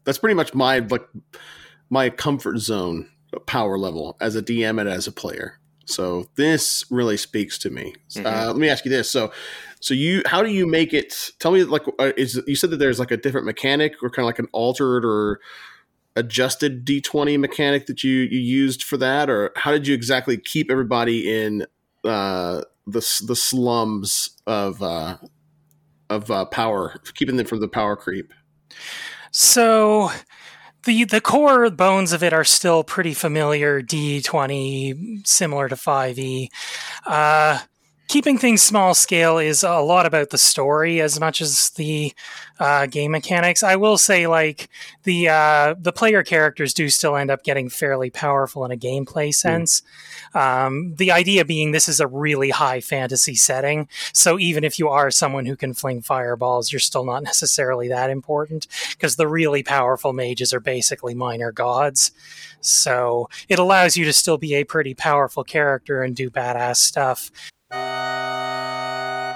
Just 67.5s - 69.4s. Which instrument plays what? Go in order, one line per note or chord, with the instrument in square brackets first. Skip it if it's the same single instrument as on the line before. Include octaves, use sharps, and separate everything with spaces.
[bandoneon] C3 D#5 F#5 F#6